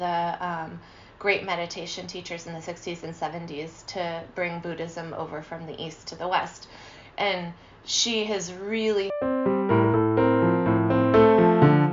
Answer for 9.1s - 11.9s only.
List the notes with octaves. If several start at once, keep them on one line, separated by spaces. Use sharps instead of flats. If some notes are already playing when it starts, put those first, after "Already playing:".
Already playing: D5
C4
G3
A2 A#4
A#4
A2 A4
C4 A#4
F3
A2
C4
A3 A4
F3
D3